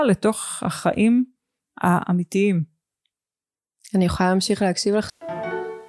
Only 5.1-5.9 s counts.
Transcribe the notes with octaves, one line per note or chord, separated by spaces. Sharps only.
E4
F3
A3
F#4
A4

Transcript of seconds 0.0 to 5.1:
לתוך החיים האמיתיים. אני יכולה להמשיך להקשיב לך